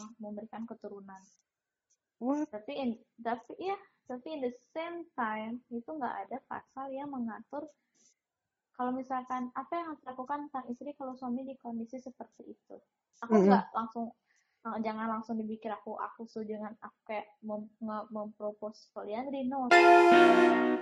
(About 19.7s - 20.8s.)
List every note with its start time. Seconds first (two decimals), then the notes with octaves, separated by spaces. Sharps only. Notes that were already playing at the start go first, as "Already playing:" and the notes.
19.71 F4 G#4 B4 F5 A5 D#7
20.12 B3 D#4 F#4